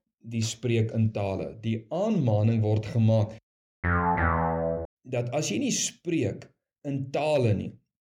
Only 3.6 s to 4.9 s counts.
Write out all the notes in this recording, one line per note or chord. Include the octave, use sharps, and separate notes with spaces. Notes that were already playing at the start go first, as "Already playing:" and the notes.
F2
E2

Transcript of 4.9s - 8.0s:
dat as jy nie spreek in tale nie,